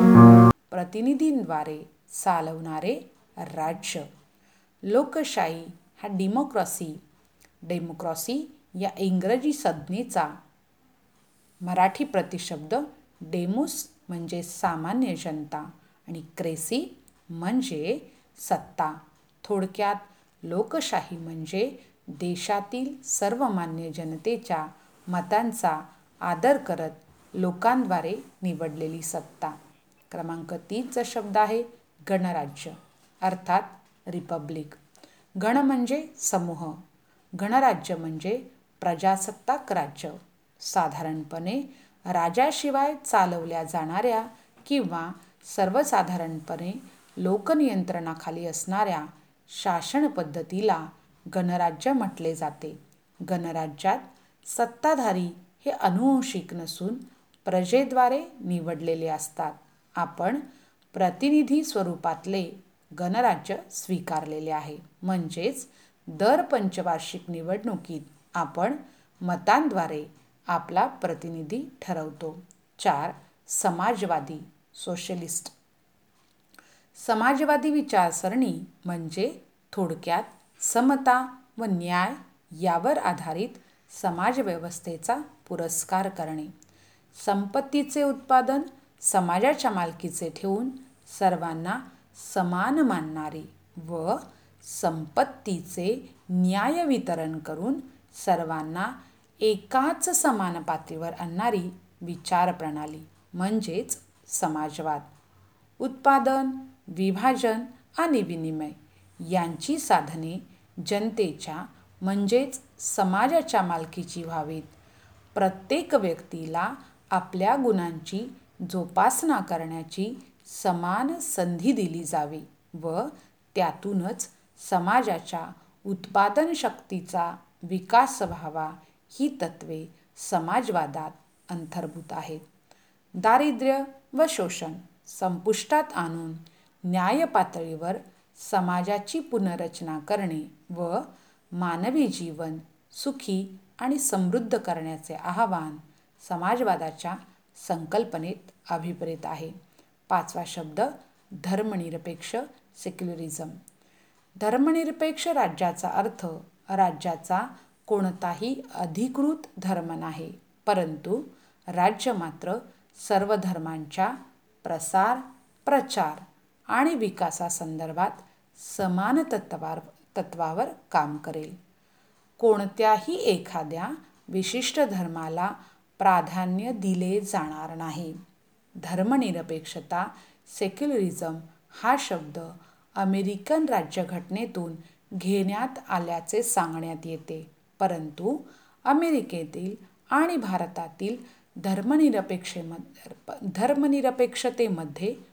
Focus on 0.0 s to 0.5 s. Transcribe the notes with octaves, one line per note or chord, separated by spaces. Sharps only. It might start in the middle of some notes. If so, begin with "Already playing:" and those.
Already playing: F#3 A#3
A#2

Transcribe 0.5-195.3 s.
प्रतिनिधींद्वारे चालवणारे राज्य. लोकशाही हा डेमोक्रॉसी डेमोक्रॉसी या इंग्रजी संज्ञेचा मराठी प्रतिशब्द डेमोस म्हणजे सामान्य जनता आणि क्रेसी म्हणजे सत्ता. थोडक्यात लोकशाही म्हणजे देशातील सर्वमान्य जनतेच्या मतांचा आदर करत लोकांद्वारे निवडलेली सत्ता. क्रमांक तीनचा शब्द आहे गणराज्य अर्थात रिपब्लिक. गण म्हणजे समूह गणराज्य म्हणजे प्रजासत्ताक राज्य. साधारणपणे राजाशिवाय चालवल्या जाणाऱ्या किंवा सर्वसाधारणपणे लोकनियंत्रणाखाली असणाऱ्या शासन पद्धतीला गणराज्य म्हटले जाते. गणराज्यात सत्ताधारी हे अनुवंशिक नसून प्रजेद्वारे निवडलेले असतात. आपण प्रतिनिधी स्वरूपातले गणराज्य स्वीकारलेले आहे. म्हणजेच दर पंचवार्षिक निवडणुकीत आपण मतांद्वारे आपला प्रतिनिधी ठरवतो. चार समाजवादी सोशलिस्ट. समाजवादी विचारसरणी म्हणजे थोडक्यात समता व न्याय यावर आधारित समाजव्यवस्थेचा पुरस्कार करणे. संपत्तीचे उत्पादन समाजाच्या मालकीचे ठेवून सर्वांना समान मानणारे व संपत्तीचे न्याय वितरण करून सर्वांना एकाच समान पातळीवर आणणारी विचारप्रणाली म्हणजेच समाजवाद. उत्पादन, विभाजन आणि विनिमय यांची साधने जनतेच्या म्हणजेच समाजाच्या मालकीची व्हावीत. प्रत्येक व्यक्तीला आपल्या गुणांची जोपासना करण्याची समान संधी दिली जावी व त्यातूनच समाजाच्या उत्पादनशक्तीचा विकास व्हावा ही तत्त्वे समाजवादात अंतर्भूत आहेत. दारिद्र्य व शोषण संपुष्टात आणून न्यायपातळीवर समाजाची पुनर्रचना करणे व मानवी जीवन सुखी आणि समृद्ध करण्याचे आवाहन समाजवादाच्या संकल्पनेत अभिप्रेत आहे. पाचवा शब्द धर्मनिरपेक्ष सेक्युलरिझम. धर्मनिरपेक्ष राज्याचा अर्थ राज्याचा कोणताही अधिकृत धर्म नाही परंतु राज्य मात्र सर्व धर्मांच्या प्रसार, प्रचार आणि विकासासंदर्भात समान तत्त्वावर काम करेल. कोणत्याही एखाद्या विशिष्ट धर्माला प्राधान्य दिले जाणार नाही. धर्मनिरपेक्षता सेक्युलरिझम हा शब्द अमेरिकन राज्यघटनेतून घेण्यात आल्याचे सांगण्यात येते परंतु अमेरिकेतील आणि भारतातील धर्मनिरपेक्षतेमध्ये